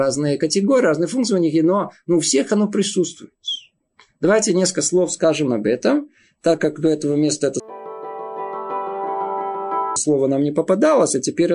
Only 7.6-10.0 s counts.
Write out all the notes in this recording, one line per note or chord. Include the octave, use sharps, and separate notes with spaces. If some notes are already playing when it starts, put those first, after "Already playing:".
Already playing: A3
G4 B4 D5
A3
G4 B4 D5
A3
G4 B4 D5
A3
G4 B4 D5
G3
E4 A4
G3
E4 A4
G3
E4 A4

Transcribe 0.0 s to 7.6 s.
разные категории, разные функции у них, но ну, у всех оно присутствует. Давайте несколько слов скажем об этом, так как до этого места это